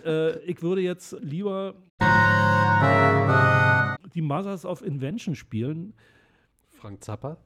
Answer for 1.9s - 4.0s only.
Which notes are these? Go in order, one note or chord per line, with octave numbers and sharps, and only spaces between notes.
G#2 D3 F3 C5 C#5 F#5 A#5
C#3 A#3 F#4 D5 E5
C3 D4 D#5 F#5